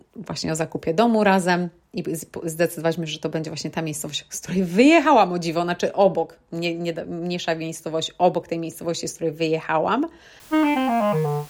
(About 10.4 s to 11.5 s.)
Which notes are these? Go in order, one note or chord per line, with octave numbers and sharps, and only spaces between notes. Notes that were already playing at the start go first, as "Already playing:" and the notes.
D#4
D4
C4
A#3
G#3
D#3
D3